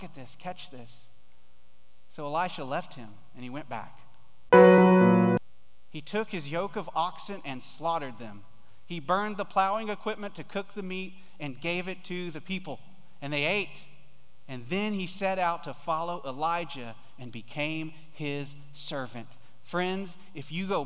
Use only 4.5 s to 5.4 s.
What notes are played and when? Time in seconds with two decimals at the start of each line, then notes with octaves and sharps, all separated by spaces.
4.53 F#3 B4
4.78 F#3
5.01 A#2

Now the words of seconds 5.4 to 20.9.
He took his yoke of oxen and slaughtered them. He burned the plowing equipment to cook the meat and gave it to the people. And they ate. And then he set out to follow Elijah and became his servant. Friends, if you go